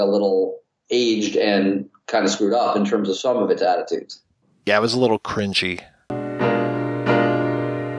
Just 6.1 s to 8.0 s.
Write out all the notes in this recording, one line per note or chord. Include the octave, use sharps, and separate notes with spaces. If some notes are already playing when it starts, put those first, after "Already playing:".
Already playing: B2 G#3 D4 F#4
B2 G#3 D4 F4 A#4
B2 G#3 D4 F4 A#4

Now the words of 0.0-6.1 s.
a little aged and kind of screwed up in terms of some of its attitudes. Yeah, it was a little cringy.